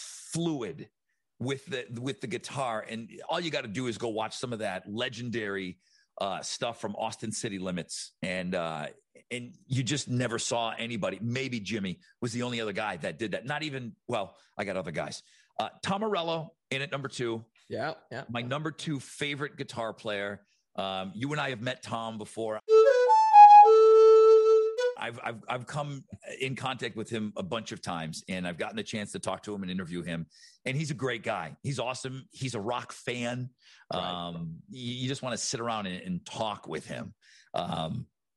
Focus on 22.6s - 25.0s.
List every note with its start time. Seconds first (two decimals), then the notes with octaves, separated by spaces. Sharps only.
22.68 A4
22.84 C#5
22.89 B4
23.08 A5
23.32 G#5
23.48 G#5
23.64 A4
24.77 B4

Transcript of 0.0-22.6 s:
fluid with the with the guitar. And all you got to do is go watch some of that legendary uh, stuff from Austin City Limits, and uh, and you just never saw anybody. Maybe Jimi was the only other guy that did that. Not even well, I got other guys. Uh, Tom Morello in at number two. Yeah, yeah. My number two favorite guitar player. Um, you and I have met Tom before.